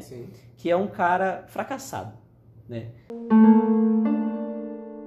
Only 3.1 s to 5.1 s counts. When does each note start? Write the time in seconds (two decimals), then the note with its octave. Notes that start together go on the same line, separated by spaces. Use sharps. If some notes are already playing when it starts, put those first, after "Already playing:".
Already playing: A#3
3.30 A3
3.44 A#3
4.05 D4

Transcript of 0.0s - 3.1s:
Sim. Que é um cara fracassado, né?